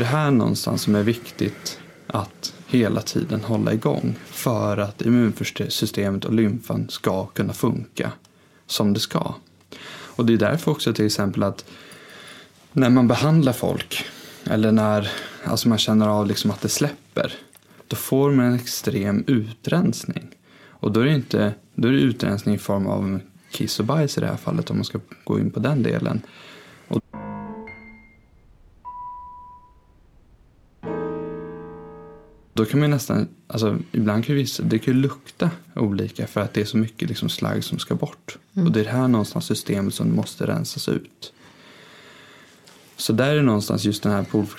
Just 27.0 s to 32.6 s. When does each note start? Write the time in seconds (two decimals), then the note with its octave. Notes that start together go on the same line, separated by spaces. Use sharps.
27.13 G#1
27.46 A3
27.67 C7
28.85 B5
30.83 E2 A3 D#4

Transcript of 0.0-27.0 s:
här någonstans som är viktigt att hela tiden hålla igång. För att immunsystemet och lymfan ska kunna funka som det ska. Och det är därför också till exempel att när man behandlar folk eller när alltså man känner av liksom att det släpper. Då får man en extrem utrensning. Och då är det, inte, då är det utrensning i form av kiss och bajs i det här fallet om man ska gå in på den delen. Och